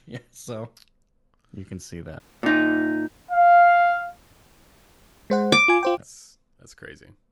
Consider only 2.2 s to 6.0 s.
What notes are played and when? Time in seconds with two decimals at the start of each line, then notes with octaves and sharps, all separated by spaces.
2.43 A#2 D#4
3.31 F5
5.30 G#3 C5 F#5
5.52 D6
5.68 F4 G#5
5.83 F4 C5 G5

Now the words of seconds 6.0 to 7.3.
that's that's crazy